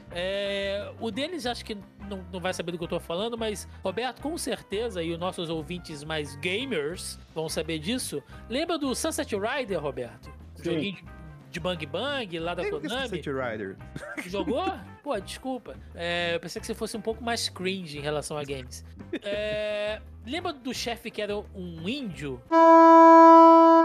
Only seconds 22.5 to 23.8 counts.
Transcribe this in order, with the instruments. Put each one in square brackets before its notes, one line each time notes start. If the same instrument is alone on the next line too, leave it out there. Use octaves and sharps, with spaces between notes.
[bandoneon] E4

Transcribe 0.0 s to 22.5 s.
É, o Denis acho que não, não vai saber do que eu tô falando, mas Roberto, com certeza, e os nossos ouvintes mais gamers vão saber disso. Lembra do Sunset Rider, Roberto? Sim. Joguinho de, de Bang Bang lá da Lembra Konami. Sunset Rider. Jogou? Pô, desculpa. É, eu pensei que você fosse um pouco mais cringe em relação a games. É, lembra do chefe que era um índio?